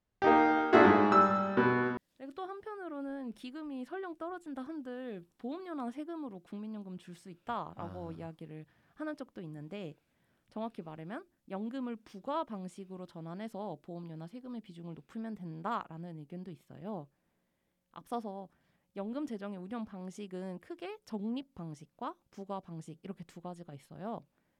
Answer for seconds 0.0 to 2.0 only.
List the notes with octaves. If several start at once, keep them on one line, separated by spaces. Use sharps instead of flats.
A#3 D#4 G4
A#2 A3 D4 E4 F#4 G#4
G#2
G3 E6
B2